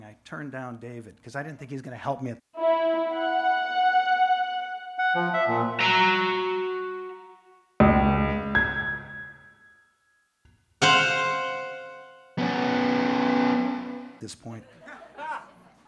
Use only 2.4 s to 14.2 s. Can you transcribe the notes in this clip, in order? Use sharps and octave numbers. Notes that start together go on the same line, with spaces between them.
E4
F#5
F#5
F3
E5
A#2
F#4 A#5
C#2
G#6
C5 F5 F#5
B3 C#4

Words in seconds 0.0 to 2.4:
I turned down David because I didn't think he was going to help me at